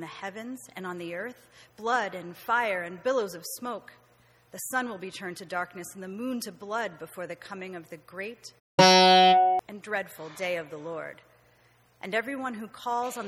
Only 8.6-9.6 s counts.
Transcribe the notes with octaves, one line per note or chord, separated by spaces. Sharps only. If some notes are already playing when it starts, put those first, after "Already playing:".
F#3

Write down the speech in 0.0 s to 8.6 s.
the heavens and on the earth blood and fire and billows of smoke. The sun will be turned to darkness and the moon to blood before the coming of the great